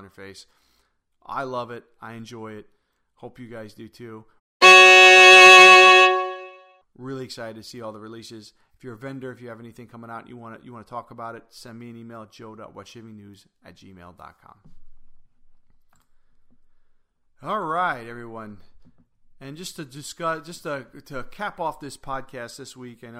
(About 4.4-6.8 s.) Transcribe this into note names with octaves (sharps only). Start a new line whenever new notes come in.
F#4 C#5